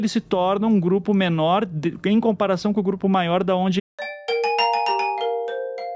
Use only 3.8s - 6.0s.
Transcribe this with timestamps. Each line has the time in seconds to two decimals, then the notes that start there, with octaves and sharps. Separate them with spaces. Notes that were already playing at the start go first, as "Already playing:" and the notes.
3.99 D5 G5
4.28 A#4 G5
4.44 G#5
4.58 F5 A#5
4.73 G#5
4.86 G4 A#5
4.99 G#5
5.18 A#4 F5
5.48 C5
5.78 F5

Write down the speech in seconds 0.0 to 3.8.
ele se torna um grupo menor de, em comparação com o grupo maior da onde